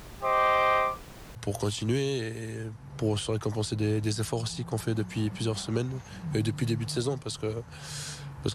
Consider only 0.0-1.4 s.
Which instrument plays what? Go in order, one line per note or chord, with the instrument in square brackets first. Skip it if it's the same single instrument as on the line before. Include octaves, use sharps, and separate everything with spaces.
[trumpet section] G4 C5 D#5 D6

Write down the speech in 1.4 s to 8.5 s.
pour continuer et pour se récompenser des, efforts aussi qu'on fait depuis plusieurs semaines et depuis début de saison parce que parce